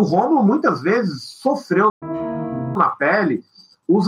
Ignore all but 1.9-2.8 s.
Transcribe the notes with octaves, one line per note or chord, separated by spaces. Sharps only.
D#3 E4
A#3
D#3
C3